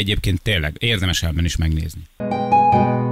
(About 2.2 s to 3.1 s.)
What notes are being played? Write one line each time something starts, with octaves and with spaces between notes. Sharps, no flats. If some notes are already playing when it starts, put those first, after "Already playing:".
Already playing: B2 G#3 B3
G5
G#5
B2 G#3 B3 G5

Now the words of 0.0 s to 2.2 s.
egyébként tényleg érdemes elmenni is megnézni.